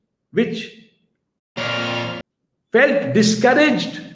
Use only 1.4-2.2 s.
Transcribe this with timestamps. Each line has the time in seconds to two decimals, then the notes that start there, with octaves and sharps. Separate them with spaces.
1.57 F2 A#2 C#5 D5 F6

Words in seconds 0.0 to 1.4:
which